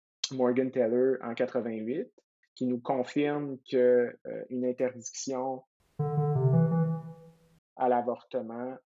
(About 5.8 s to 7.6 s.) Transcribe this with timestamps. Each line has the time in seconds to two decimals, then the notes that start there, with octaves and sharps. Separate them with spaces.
5.99 D3
6.17 D3
6.35 C3
6.53 E3
6.71 E3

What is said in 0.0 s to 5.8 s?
Morgan Taylor en 88, qui nous confirme que euh, une interdiction